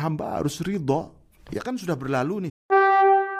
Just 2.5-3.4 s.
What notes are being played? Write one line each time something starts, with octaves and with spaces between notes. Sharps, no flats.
G4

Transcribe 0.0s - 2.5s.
hamba harus ridho. Ya kan sudah berlalu